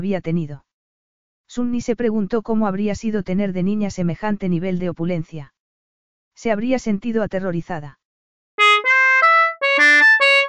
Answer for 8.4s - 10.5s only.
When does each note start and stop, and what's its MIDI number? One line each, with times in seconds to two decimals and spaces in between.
8.59 8.75 68
8.85 9.20 72
9.22 9.47 76
9.62 9.76 73
9.78 9.96 62
10.01 10.14 81
10.21 10.41 73